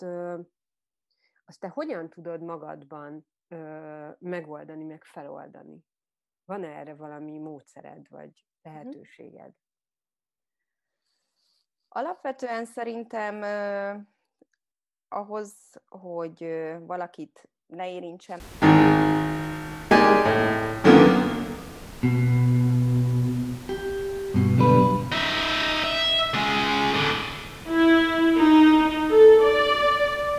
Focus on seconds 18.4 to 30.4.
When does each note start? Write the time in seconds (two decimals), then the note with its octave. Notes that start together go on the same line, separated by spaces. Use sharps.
18.62 G#1 G#2 D#3
19.91 G#3 A#3 D#4 G4 D5 G#5
20.25 A2
20.84 F#2 D3 D#3 A#3 B3 F4
22.03 B2
23.69 G4
24.34 G2 B2
24.57 B1 D3 G3 B4
25.12 D#4 E5
25.84 E5
26.34 C#2 G#3
26.94 A2 D3
27.68 E4
28.35 D#4
29.10 A4
29.43 D5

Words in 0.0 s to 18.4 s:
ö, azt te hogyan tudod magadban ö, megoldani, meg feloldani? Van-e erre valami módszered, vagy mhm. lehetőséged? Alapvetően szerintem ahhoz, hogy valakit ne érintsen